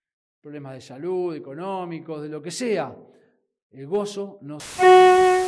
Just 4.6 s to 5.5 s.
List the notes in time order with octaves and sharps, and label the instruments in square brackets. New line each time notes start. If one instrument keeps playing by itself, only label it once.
[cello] F#4